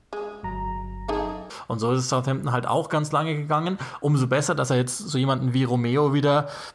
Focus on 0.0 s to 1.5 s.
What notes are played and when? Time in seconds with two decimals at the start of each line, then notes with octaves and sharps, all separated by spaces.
0.13 G#3
0.43 G1 F#3 A#5
1.08 D#4 G#4 A4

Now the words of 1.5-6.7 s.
Und so ist es Southampton halt auch ganz lange gegangen. Umso besser, dass er jetzt so jemanden wie Romeo wieder